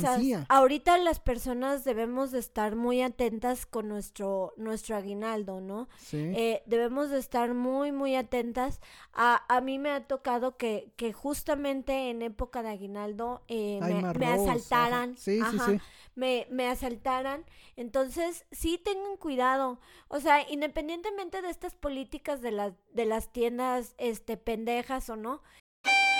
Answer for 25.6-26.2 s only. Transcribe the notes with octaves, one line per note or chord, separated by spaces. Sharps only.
G5